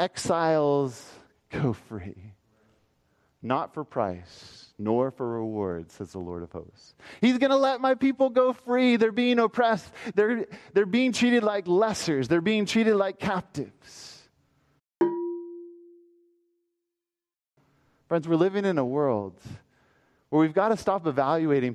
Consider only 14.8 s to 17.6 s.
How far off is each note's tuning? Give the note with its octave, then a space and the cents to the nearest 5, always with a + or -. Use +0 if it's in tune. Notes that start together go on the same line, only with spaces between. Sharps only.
F4 -20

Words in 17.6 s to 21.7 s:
Friends, we're living in a world where we've got to stop evaluating